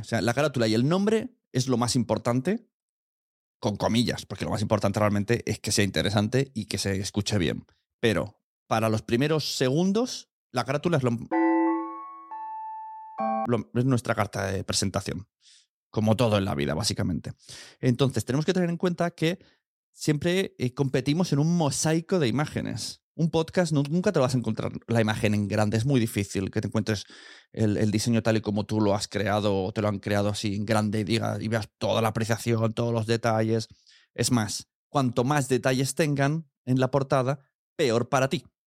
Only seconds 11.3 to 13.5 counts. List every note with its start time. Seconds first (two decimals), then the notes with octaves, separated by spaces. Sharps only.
11.31 E4 C5 F#5 A5 B6
11.67 C#6
12.31 A5
13.18 A3 E5 G5 C#6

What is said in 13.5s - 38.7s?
es nuestra carta de presentación, como todo en la vida, básicamente. Entonces, tenemos que tener en cuenta que siempre eh, competimos en un mosaico de imágenes un podcast nunca te vas a encontrar la imagen en grande. Es muy difícil que te encuentres el, diseño tal y como tú lo has creado o te lo han creado así en grande y, digas, y veas toda la apreciación, todos los detalles. Es más, cuanto más detalles tengan en la portada, peor para ti.